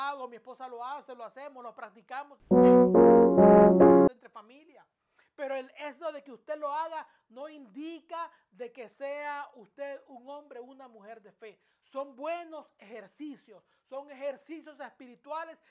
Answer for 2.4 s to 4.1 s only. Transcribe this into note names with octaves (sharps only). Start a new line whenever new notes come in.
F#3 B3
A#3 C#4 F4 G#4
F#3 G#3
C#4 F4 G#4